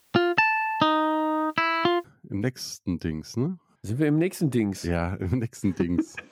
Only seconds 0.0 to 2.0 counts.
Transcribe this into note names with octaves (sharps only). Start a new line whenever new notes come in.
F4
A5
D#4
E4
F4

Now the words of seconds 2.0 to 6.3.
im nächsten Dings, ne? Sind wir im nächsten Dings? Ja, im nächsten Dings.